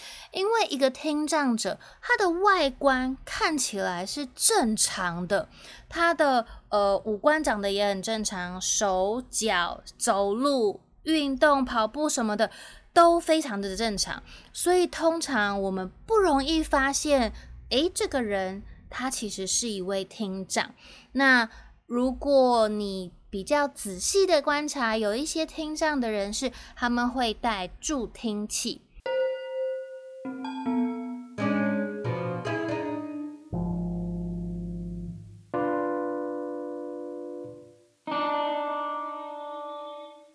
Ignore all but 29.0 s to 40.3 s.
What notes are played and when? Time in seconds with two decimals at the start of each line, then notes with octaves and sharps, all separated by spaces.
29.06 C5
30.25 C4
30.44 A5
30.66 B3
31.38 G#3 C#4 D4
32.04 B2 F3 D4
32.45 E4 G#4
32.68 D4 D#4
33.52 G#1 F3
35.54 D4 F4 B4 D5
38.07 D4 D#4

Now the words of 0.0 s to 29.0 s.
因为一个听障者，他的外观看起来是正常的，他的呃五官长得也很正常，手脚走路、运动、跑步什么的。都非常的正常，所以通常我们不容易发现，诶，这个人他其实是一位听障。那如果你比较仔细的观察，有一些听障的人士，他们会带助听器，